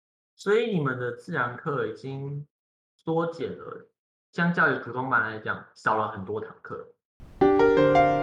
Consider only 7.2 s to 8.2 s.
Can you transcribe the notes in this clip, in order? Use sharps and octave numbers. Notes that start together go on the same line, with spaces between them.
D4 G4
A#4
D3 C5
F5